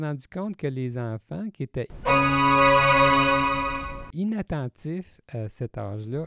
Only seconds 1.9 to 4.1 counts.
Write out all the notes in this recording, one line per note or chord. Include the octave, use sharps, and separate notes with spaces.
C#3 C#5 B5 D#6 F#6